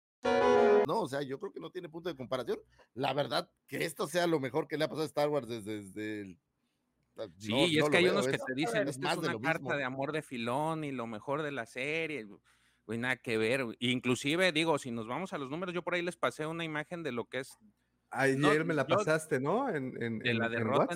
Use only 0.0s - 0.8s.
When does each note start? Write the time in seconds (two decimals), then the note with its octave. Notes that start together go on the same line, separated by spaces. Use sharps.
0.25 B3 A#4 C#5
0.41 B3 G#4 B4
0.56 A#3
0.67 G#3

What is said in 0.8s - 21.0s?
¿no? O sea, yo creo que no tiene punto de comparación. La verdad, que esto sea lo mejor que le ha pasado a Star Wars desde, desde el... Sí, no- y es no que hay unos que te dicen, es más es de una lo carta mismo. de amor de Filón y lo mejor de la serie. Güey, nada que ver. Inclusive, digo, si nos vamos a los números, yo por ahí les pasé una imagen de lo que es Ayer No, me la pasaste, ¿no? En, en- de en- la en derrota Whats?